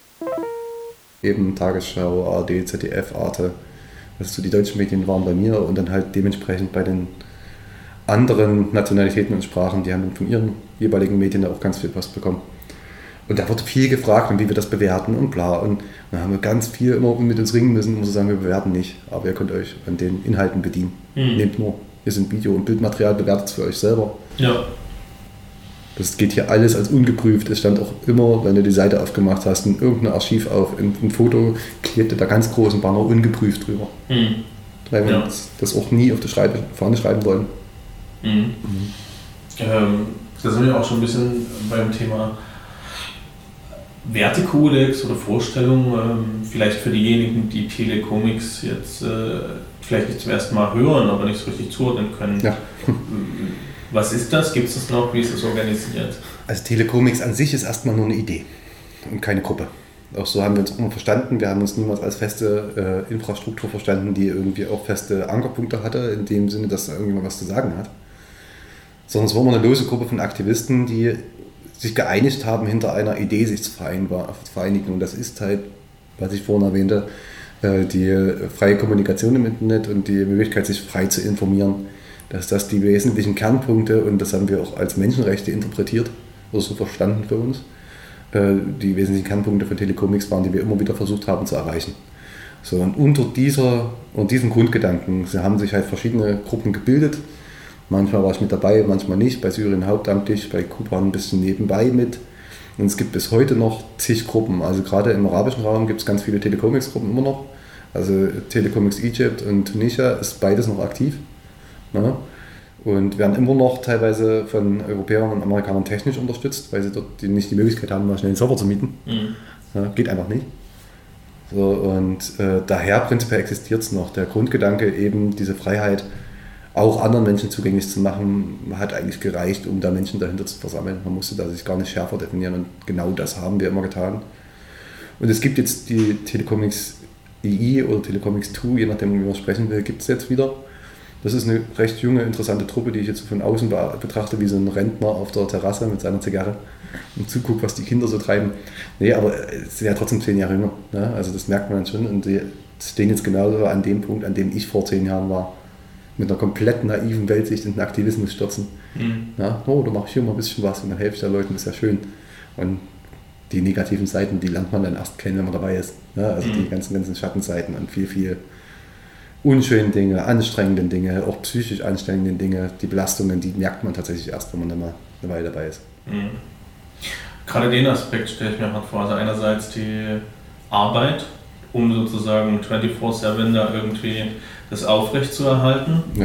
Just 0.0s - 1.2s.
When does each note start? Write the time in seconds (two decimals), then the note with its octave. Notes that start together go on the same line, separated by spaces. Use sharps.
0.21 E4
0.27 C5
0.32 E5
0.37 E4
0.43 A#4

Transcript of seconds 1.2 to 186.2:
eben Tagesschau, ARD, ZDF, Arte, was so die deutschen Medien waren bei mir und dann halt dementsprechend bei den anderen Nationalitäten und Sprachen, die haben von ihren jeweiligen Medien auch ganz viel Post bekommen. Und da wurde viel gefragt, und wie wir das bewerten und bla. Und dann haben wir ganz viel immer mit uns ringen müssen, muss ich sagen, wir bewerten nicht. Aber ihr könnt euch an den Inhalten bedienen. Mhm. Nehmt nur, hier sind Video- und Bildmaterial, bewertet es für euch selber. Ja. Das geht hier alles als ungeprüft. Es stand auch immer, wenn du die Seite aufgemacht hast, in irgendein Archiv auf, in ein Foto, klebte da ganz großen Banner ungeprüft drüber. Mhm. Weil wir Ja. das auch nie auf die Schreibe, Fahne schreiben wollen. Mhm. Ähm, da sind wir auch schon ein bisschen beim Thema Wertekodex oder Vorstellung. Ähm, vielleicht für diejenigen, die Telecomics jetzt äh, vielleicht nicht zum ersten Mal hören, aber nicht so richtig zuordnen können. Ja. Was ist das? Gibt es das noch? Wie ist das organisiert? Also Telecomics an sich ist erstmal nur eine Idee und keine Gruppe. Auch so haben wir uns auch immer verstanden. Wir haben uns niemals als feste äh, Infrastruktur verstanden, die irgendwie auch feste Ankerpunkte hatte, in dem Sinne, dass da irgendjemand was zu sagen hat. Sondern es war immer eine lose Gruppe von Aktivisten, die sich geeinigt haben, hinter einer Idee sich zu vereinigen. Und das ist halt, was ich vorhin erwähnte, äh, die freie Kommunikation im Internet und die Möglichkeit, sich frei zu informieren. Dass das die wesentlichen Kernpunkte, und das haben wir auch als Menschenrechte interpretiert oder so verstanden für uns, äh, die wesentlichen Kernpunkte von Telecomics waren, die wir immer wieder versucht haben zu erreichen. So, und unter dieser und diesen Grundgedanken haben sich halt verschiedene Gruppen gebildet. Manchmal war ich mit dabei, manchmal nicht. Bei Syrien hauptamtlich, bei Kuba ein bisschen nebenbei mit. Und es gibt bis heute noch zig Gruppen. Also gerade im arabischen Raum gibt es ganz viele Telecomics-Gruppen immer noch. Also Telecomics Egypt und Tunisia ist beides noch aktiv. Ne? Und werden immer noch teilweise von Europäern und Amerikanern technisch unterstützt, weil sie dort nicht die Möglichkeit haben, mal schnell einen Server zu mieten. Mhm. Ja, geht einfach nicht. So, und äh, daher prinzipiell existiert es noch. Der Grundgedanke, eben diese Freiheit auch anderen Menschen zugänglich zu machen, hat eigentlich gereicht, um da Menschen dahinter zu versammeln. Man musste da sich gar nicht schärfer definieren und genau das haben wir immer getan. Und es gibt jetzt die Telecomics II oder Telecomics 2, je nachdem, wie man sprechen will, gibt es jetzt wieder. Das ist eine recht junge, interessante Truppe, die ich jetzt von außen be- betrachte, wie so ein Rentner auf der Terrasse mit seiner Zigarre und zuguckt, was die Kinder so treiben. Nee, aber es sind ja trotzdem zehn Jahre jünger. Ne? Also das merkt man schon und die stehen jetzt genauso an dem Punkt, an dem ich vor zehn Jahren war. Mit einer komplett naiven Weltsicht in den Aktivismus stürzen. Mhm. Ja, oh, da mache ich hier mal ein bisschen was und dann helfe ich den Leuten, ist ja schön. Und die negativen Seiten, die lernt man dann erst kennen, wenn man dabei ist. Ja, also Mhm. die ganzen, ganzen Schattenseiten und viel, viel unschönen Dinge, anstrengenden Dinge, auch psychisch anstrengenden Dinge, die Belastungen, die merkt man tatsächlich erst, wenn man dann mal eine Weile dabei ist. Mhm. Gerade den Aspekt stelle ich mir halt vor. Also einerseits die Arbeit, um sozusagen 24-7 da irgendwie das aufrecht zu erhalten, Ja.